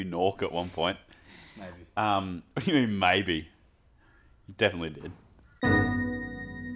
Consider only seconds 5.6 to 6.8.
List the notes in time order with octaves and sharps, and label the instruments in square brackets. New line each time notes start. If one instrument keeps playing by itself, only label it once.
[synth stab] G#1 F#2 B3 A#6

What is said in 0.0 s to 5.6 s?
York at one point. Maybe. Um, what do you mean maybe? You definitely did.